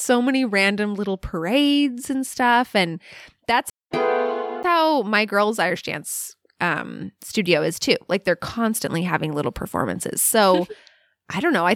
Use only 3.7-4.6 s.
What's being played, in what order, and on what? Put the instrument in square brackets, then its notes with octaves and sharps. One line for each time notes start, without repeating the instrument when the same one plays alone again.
[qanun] A3 G#4 G5 [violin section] B3 F4